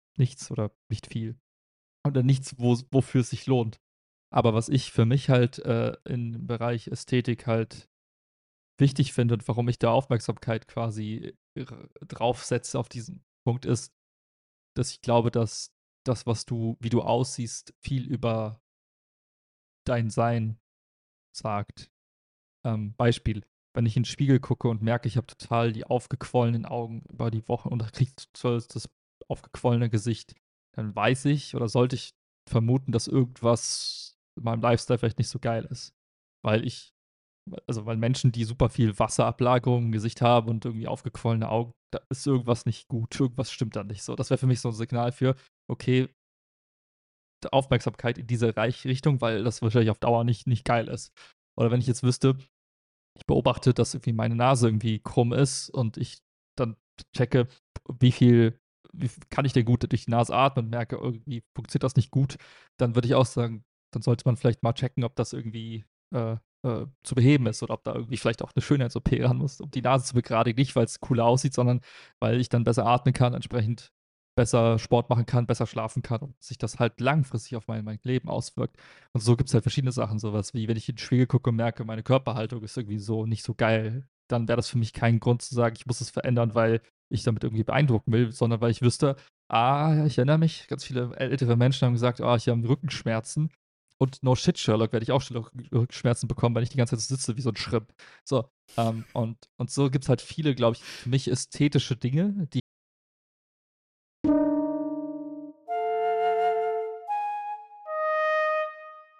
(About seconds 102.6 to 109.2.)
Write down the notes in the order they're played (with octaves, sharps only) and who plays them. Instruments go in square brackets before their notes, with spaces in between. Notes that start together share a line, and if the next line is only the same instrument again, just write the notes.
[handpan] D4 D#4
[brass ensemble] A4 [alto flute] F5
[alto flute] G#5
[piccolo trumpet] D#5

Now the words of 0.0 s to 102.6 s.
nichts oder nicht viel. Oder nichts, wo, wofür es sich lohnt. Aber was ich für mich halt äh, im Bereich Ästhetik halt wichtig finde und warum ich da Aufmerksamkeit quasi draufsetze auf diesen Punkt ist, dass ich glaube, dass das, was du, wie du aussiehst, viel über dein Sein sagt. Ähm, Beispiel, wenn ich in den Spiegel gucke und merke, ich habe total die aufgequollenen Augen über die Woche und kriege das aufgequollene Gesicht, dann weiß ich oder sollte ich vermuten, dass irgendwas meinem Lifestyle vielleicht nicht so geil ist. Weil ich, also weil Menschen, die super viel Wasserablagerung im Gesicht haben und irgendwie aufgequollene Augen, da ist irgendwas nicht gut, irgendwas stimmt da nicht so. Das wäre für mich so ein Signal für, okay, Aufmerksamkeit in diese Richtung, weil das wahrscheinlich auf Dauer nicht, nicht geil ist. Oder wenn ich jetzt wüsste, ich beobachte, dass irgendwie meine Nase irgendwie krumm ist und ich dann checke, wie viel, wie kann ich denn gut durch die Nase atmen und merke, irgendwie funktioniert das nicht gut, dann würde ich auch sagen, dann sollte man vielleicht mal checken, ob das irgendwie äh, äh, zu beheben ist oder ob da irgendwie vielleicht auch eine Schönheits-OP ran muss, um die Nase zu begradigen. Nicht, weil es cooler aussieht, sondern weil ich dann besser atmen kann, entsprechend besser Sport machen kann, besser schlafen kann und sich das halt langfristig auf mein, mein Leben auswirkt. Und so gibt es halt verschiedene Sachen, sowas wie, wenn ich in den Spiegel gucke und merke, meine Körperhaltung ist irgendwie so nicht so geil, dann wäre das für mich kein Grund zu sagen, ich muss es verändern, weil ich damit irgendwie beeindrucken will, sondern weil ich wüsste, ah, ich erinnere mich, ganz viele ältere Menschen haben gesagt, ah, ich habe Rückenschmerzen und no shit, Sherlock, werde ich auch Rückenschmerzen bekommen, wenn ich die ganze Zeit sitze wie so ein Schrimp. So, ähm, und, und so gibt es halt viele, glaube ich, für mich ästhetische Dinge, die